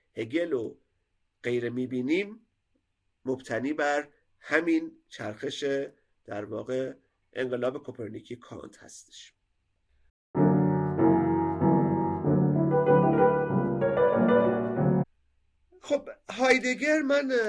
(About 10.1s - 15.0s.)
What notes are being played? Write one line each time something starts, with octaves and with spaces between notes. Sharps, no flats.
F#2 D3 F#3 A#3
F#2 C#3 E3 A#3
G1 F#2 E3 G3
D2 D3 F#3 A#3
E4
G4 B4
D2 D3 F#3 G4 B4
E4 G4
A#4
G4 B4
C#2 C#3 G3 A#3
A#4 C#5
B4 D5
A#1 A#2 G3 A#3 A#4 C#5
B4 D5
F#4
D2 C#3 F#3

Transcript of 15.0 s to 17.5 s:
خب هایدگر من